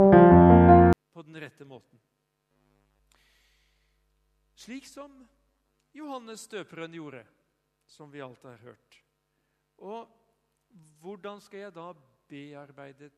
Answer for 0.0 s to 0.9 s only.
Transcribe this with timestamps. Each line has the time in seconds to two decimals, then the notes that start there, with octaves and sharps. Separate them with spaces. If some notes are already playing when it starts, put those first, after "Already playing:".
Already playing: G3
0.12 F3
0.31 F2
0.50 A#3
0.68 F4